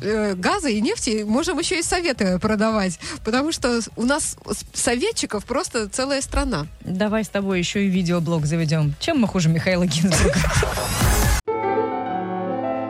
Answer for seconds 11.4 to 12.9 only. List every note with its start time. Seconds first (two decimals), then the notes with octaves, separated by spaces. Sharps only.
11.47 A2 A4
11.63 C4 G4
11.77 A4
11.86 A2
11.91 F#5
12.06 F#3 F#5
12.25 A2
12.44 C4
12.63 A2 E5